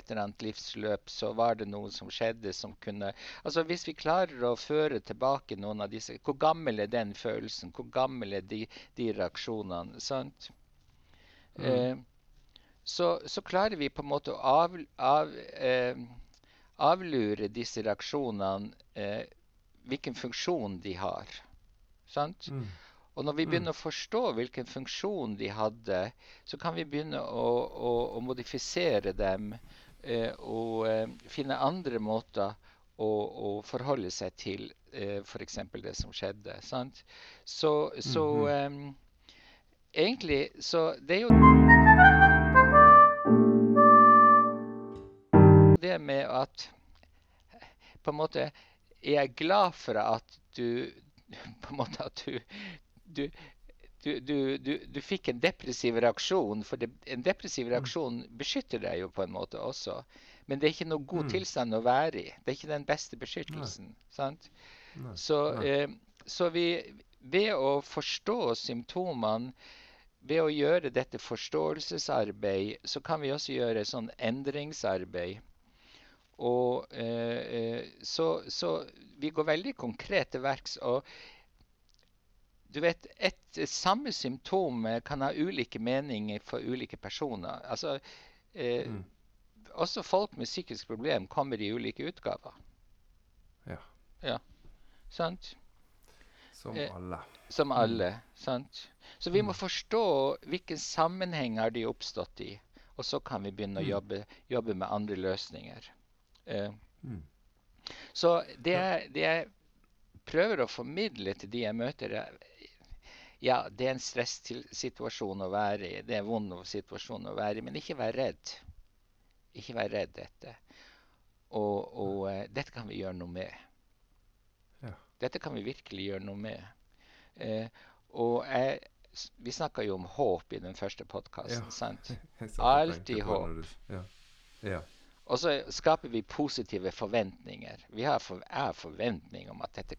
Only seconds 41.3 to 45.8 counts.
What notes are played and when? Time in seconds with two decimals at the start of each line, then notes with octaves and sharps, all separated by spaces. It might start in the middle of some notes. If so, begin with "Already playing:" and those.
Already playing: D2 C3 D#3 A3
41.42 C6
41.69 A#5
41.86 A5
41.98 F#5
42.03 G5
42.21 G5
42.55 C5
42.73 D5
43.25 A#2 A3 D4 G4
43.77 D5
45.33 G2 D#3 G3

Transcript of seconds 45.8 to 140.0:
det med at på en måte er jeg glad for at du på en måte at du, du du, du, du, du, fikk en depressiv reaksjon, for det, en depressiv mm. reaksjon beskytter deg jo på en måte også. Men det er ikke noe god mm. tilstand å være i. Det er ikke den beste beskyttelsen. sant? Nei. Så, eh, så vi, ved å forstå symptomene, ved å gjøre dette forståelsesarbeid, så kan vi også gjøre sånn endringsarbeid. Og eh, eh så, så vi går veldig konkret til verks. og du vet, et samme symptom kan ha ulike meninger for ulike personer. Altså, eh, mm. Også folk med psykisk problem kommer i ulike utgaver. Ja. ja. Sant? Som eh, alle. som alle, mm. sant? Så vi må mm. forstå hvilken sammenheng har de oppstått i. Og så kan vi begynne mm. å jobbe, jobbe, med andre løsninger. Eh, mm. Så det, det er prøver å formidle til de jeg møter Ja, det er en stressituasjon å være i. Det er en vond situasjon å være i. Men ikke vær redd. Ikke vær redd dette. Og, og uh, dette kan vi gjøre noe med. Ja. Dette kan vi virkelig gjøre noe med. Uh, og jeg, vi snakka jo om håp i den første podkasten. Ja. sant? Alltid håp. Ja. ja. Og så skaper vi positive forventninger. Vi har for, har forventning om at dette